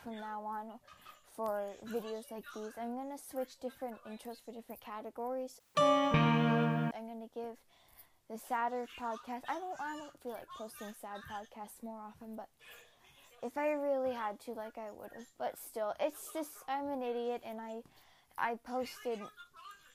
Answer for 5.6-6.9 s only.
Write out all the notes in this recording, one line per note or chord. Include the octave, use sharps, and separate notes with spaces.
C#4 D5
D#3 A#3